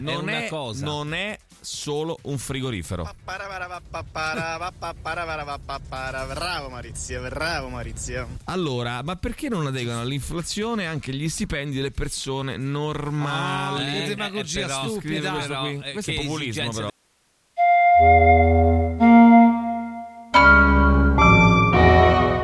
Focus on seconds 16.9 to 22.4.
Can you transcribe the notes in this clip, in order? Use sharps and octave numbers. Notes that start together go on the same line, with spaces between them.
F5
E2
A#3 F5
C#2 G3 C#4 D5 B5 F6
G#1 A2 F3 D6
B1 E2 E3 F#4 D#5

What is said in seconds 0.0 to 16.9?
Non È una è, cosa. non è solo un frigorifero. Bravo Maurizio, bravo Maurizio. Allora, ma perché non adeguano all'inflazione anche gli stipendi delle persone normali? Ah, che demagogia però, stupida. questo però, qui. eh, Questo è populismo, però.